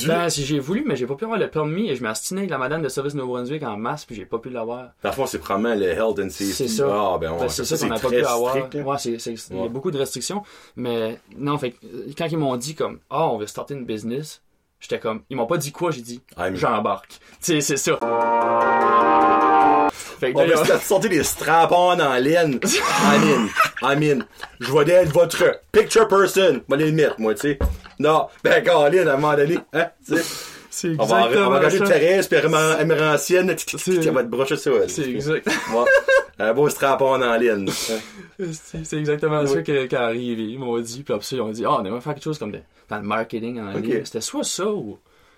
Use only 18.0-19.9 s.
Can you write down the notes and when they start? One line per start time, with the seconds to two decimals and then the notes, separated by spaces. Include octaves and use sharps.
18.01 A#2 A#4 D5
18.21 A#4 D5
18.41 A#2 G#4 C5
18.61 G4 A#4
18.81 G#3 F4 G#4
19.01 D#4 G4
19.21 G#3 F4 G#4
19.41 G4 A#4
19.60 D3 F5 G#5